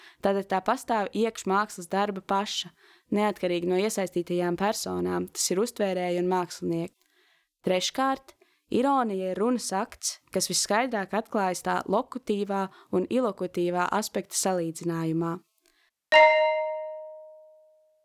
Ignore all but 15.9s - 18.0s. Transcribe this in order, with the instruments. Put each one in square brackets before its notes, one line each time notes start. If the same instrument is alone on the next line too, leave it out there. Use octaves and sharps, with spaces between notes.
[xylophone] D#5 A#5 C7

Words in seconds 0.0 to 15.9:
Tātad tā pastāv iekš mākslas darba paša, neatkarīgi no iesaistītajām personām, tas ir uztvērēji un mākslinieki. Treškārt, ironija ir runas akts, kas visskaidrāk atklājas tā lokutīvā un ilokutīvā aspekta salīdzinājumā.